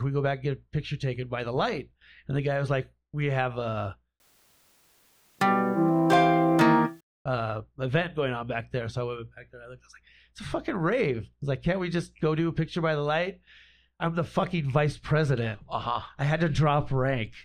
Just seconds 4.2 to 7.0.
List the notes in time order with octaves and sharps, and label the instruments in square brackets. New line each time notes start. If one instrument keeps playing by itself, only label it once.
[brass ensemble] B1 B2 [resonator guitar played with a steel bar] G3
[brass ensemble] E3 C4 E4
[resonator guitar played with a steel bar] G4 C5 F5
D#3 A#3